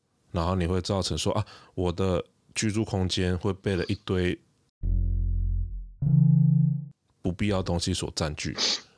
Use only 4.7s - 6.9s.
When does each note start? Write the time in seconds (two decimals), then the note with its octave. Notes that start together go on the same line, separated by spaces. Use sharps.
4.83 F1
6.02 C#3 E3